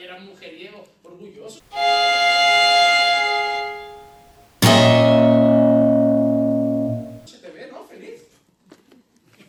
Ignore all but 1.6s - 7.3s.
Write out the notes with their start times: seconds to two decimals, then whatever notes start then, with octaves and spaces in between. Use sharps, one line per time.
1.76 G#4 F5
4.62 A#2 C#4 F#4 D#5 E5